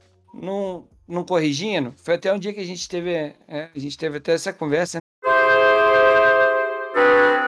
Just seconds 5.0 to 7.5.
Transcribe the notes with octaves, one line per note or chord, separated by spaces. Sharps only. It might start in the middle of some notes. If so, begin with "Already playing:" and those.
E4 G4 G#4 C5
C4 D4 F#4 G#4 A4 B4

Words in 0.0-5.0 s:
não, não corrigindo. Foi até um dia que a gente teve, é, a gente teve até essa conversa,